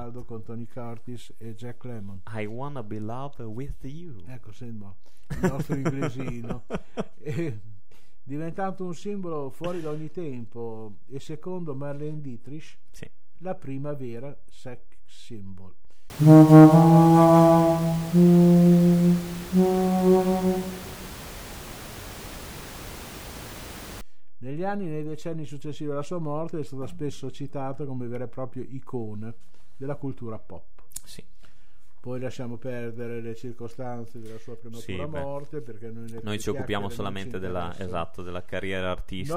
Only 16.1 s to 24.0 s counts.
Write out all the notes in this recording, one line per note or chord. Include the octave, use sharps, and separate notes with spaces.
D3
D#3
D#3
E3
F3
F#3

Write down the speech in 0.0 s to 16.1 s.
caldo con Tony Curtis e Jack Lemmon. I wanna be loved with you. Ecco, sembra il nostro inglesino. E, diventato un simbolo fuori da ogni tempo e secondo Marlene Dietrich Sì. la prima vera sex symbol.